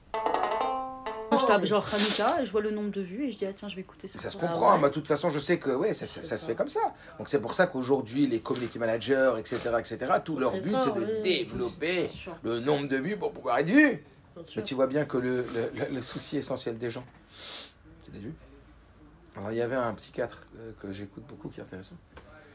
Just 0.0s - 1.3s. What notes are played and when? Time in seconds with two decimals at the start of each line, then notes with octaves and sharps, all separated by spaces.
0.14 A3
0.26 E3
0.34 F#3
0.43 G#3
0.51 A3
0.61 C4
1.06 A3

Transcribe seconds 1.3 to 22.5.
Moi, je tape genre Hanouka, je vois le nombre de vues et je dis, ah tiens, je vais écouter ce Ça se comprend. De toute façon, je sais que ouais, ça, ça, se fait comme ça. Donc, c'est pour ça qu'aujourd'hui, les community managers, etc., etc., tout leur but, c'est de développer le nombre de vues pour pouvoir être vus. Mais tu vois bien que le, le, le souci essentiel des gens, c'est d'être vus. Alors, il y avait un psychiatre euh, que j'écoute beaucoup qui est intéressant.